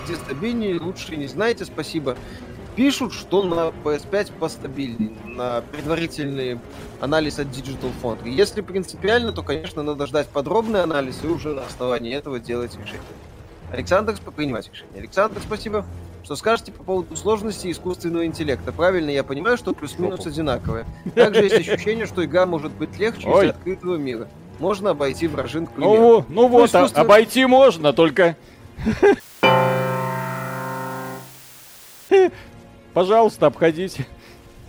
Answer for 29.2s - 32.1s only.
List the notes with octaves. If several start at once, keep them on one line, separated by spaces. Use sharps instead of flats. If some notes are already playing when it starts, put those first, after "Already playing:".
B1 C3 C4 A5 D7 F#7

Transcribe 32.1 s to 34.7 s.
Пожалуйста, обходите.